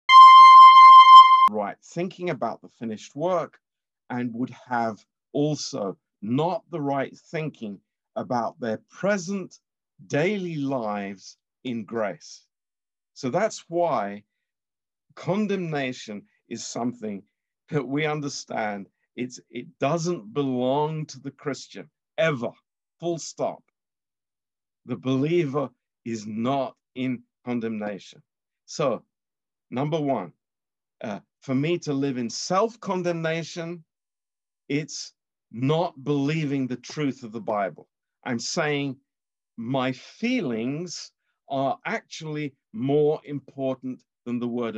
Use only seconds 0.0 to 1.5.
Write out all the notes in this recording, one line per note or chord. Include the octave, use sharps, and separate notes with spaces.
C6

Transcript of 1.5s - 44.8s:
right thinking about the finished work, and would have also not the right thinking about their present daily lives in grace. So that's why condemnation is something that we understand it's it doesn't belong to the Christian ever. Full stop. The believer is not in condemnation. So, number one, uh, for me to live in self condemnation, it's not believing the truth of the Bible. I'm saying my feelings are actually more important than the Word